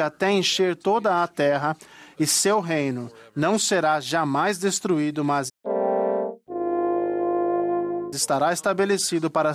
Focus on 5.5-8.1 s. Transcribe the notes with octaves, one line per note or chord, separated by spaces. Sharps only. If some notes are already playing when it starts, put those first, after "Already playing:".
G3 A3 A#3 C4
G#1 F4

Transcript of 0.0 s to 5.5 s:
até encher toda a terra, e seu reino não será jamais destruído, mas